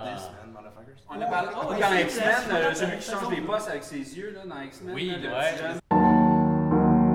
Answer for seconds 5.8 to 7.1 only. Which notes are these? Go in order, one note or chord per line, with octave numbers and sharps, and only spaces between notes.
D#2 D#3 F#3 A5
D#2 D#3 F#3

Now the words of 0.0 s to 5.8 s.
This, man, motherfuckers. On a parlé Oh, dans c'est X-Men, euh, celui qui change les postes avec ses yeux là, dans X-Men. Oui, là, le le ouais, petit jeune.